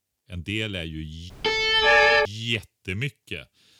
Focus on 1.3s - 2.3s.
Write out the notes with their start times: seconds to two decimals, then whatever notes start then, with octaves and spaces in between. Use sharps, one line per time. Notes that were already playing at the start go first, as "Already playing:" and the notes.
1.46 A4
1.83 D5 G#5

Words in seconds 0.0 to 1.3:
En del är ju